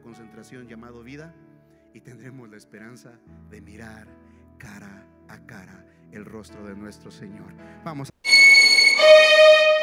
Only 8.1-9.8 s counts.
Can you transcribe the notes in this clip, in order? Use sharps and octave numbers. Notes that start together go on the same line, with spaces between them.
C#7
D#5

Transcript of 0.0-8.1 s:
concentración llamado vida y tendremos la esperanza de mirar cara a cara el rostro de nuestro Señor. Vamos,